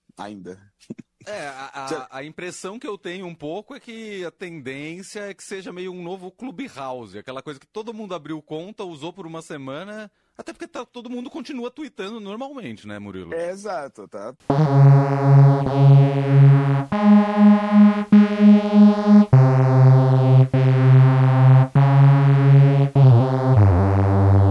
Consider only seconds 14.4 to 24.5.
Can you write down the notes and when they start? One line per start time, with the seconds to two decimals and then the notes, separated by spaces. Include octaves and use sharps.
14.50 C#3
14.58 D#3
14.66 C#3
15.66 C3
15.71 C#3
16.92 G#3
18.12 G#3
19.33 C3
20.54 C3
21.75 C#3
22.95 C#3
23.03 C3
23.11 A#2
23.20 C3
23.56 G#2
23.63 G2
23.71 F2
23.79 G2